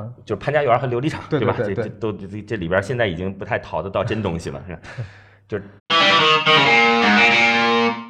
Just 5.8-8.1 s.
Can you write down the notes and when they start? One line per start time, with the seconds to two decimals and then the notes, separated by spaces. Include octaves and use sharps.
5.91 E3
6.00 G3
6.09 E3
6.19 D#3
6.46 D#3
6.55 C#3
6.65 A#2
7.02 G#2
7.17 A#2
7.31 A#2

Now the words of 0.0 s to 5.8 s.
就是潘家园和琉璃厂，吧？对对对这这都这这里边现在已经不太淘得到真东西了，是吧？就是